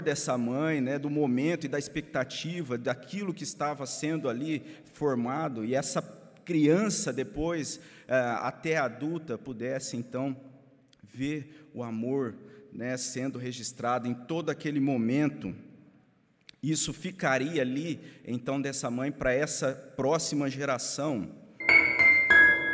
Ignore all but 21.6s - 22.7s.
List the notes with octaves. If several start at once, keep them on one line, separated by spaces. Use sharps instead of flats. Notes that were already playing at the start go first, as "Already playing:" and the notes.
Already playing: C7
C#7
C7
G#6